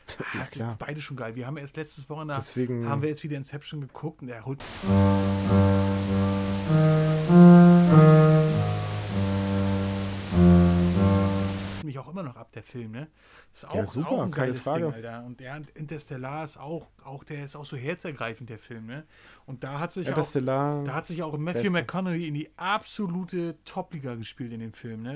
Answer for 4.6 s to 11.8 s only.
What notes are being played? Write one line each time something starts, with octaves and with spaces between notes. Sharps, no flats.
G2
G2
G2
D#3
F3
D#3
G#2
G2
F2
G2